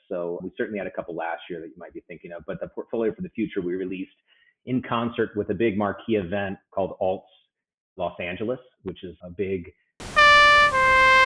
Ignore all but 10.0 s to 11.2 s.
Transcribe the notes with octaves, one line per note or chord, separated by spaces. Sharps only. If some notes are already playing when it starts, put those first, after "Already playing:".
D5
C5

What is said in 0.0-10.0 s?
So we certainly had a couple last year that you might be thinking of, but the portfolio for the future we released in concert with a big marquee event called Alts Los Angeles, which is a big,